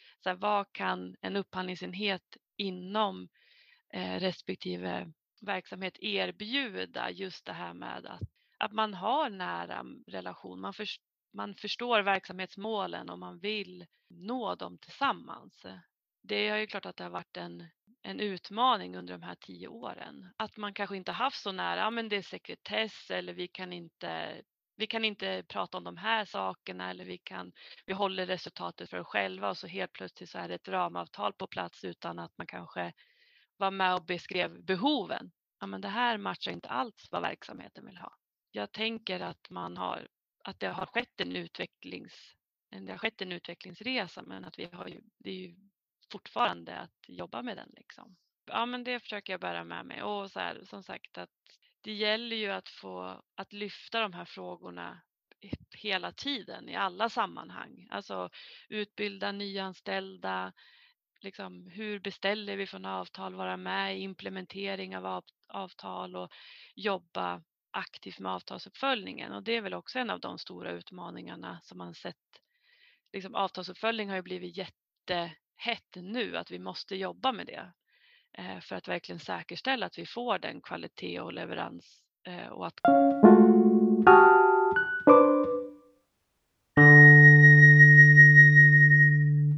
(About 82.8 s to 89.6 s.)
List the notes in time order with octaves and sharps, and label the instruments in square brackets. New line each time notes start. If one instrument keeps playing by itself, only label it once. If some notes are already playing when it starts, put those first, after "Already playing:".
[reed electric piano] C#4 F5
G#3 A3 F4 F#4
F#4 G4 G#5 A5 D#6 F6
F#6
D4 B4 C5 D6
[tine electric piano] D3 [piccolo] A#6